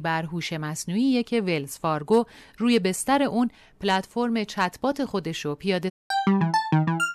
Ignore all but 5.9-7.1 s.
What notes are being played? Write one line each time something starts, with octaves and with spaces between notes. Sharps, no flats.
G5
G3
E3
A5
D#3
E3
F6